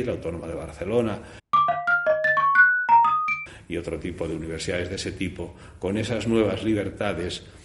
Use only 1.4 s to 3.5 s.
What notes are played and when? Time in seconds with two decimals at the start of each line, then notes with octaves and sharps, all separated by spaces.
1.53 D6
1.68 F5
1.87 F6
2.07 D#5
2.24 A6
2.37 C#6
2.55 F#6
2.89 A#5
3.05 D#6
3.28 D7